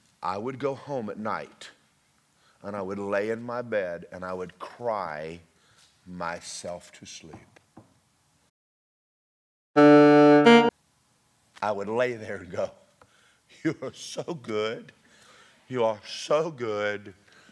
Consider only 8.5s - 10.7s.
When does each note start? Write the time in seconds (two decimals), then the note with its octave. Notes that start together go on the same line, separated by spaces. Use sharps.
9.77 D3
10.45 A#3